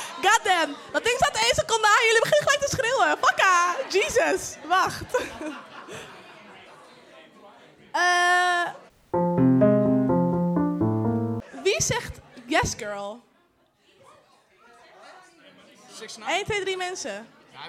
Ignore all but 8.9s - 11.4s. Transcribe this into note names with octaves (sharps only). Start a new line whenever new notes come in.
F3
C3
G#3
C3
F3
F3
D4
A2
A#3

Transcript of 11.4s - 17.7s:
wie zegt yes, girl? 1, 2, 3 mensen.